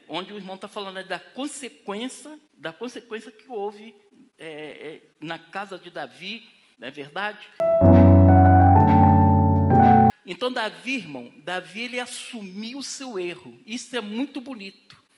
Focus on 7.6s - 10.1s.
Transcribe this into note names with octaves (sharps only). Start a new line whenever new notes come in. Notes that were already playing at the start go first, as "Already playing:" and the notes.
Already playing: E5
F#2 E3 B3
F#5
F#5
G5
F#2 D3 A3 A5
G5
A5
B2 A3 G5
F#5
G5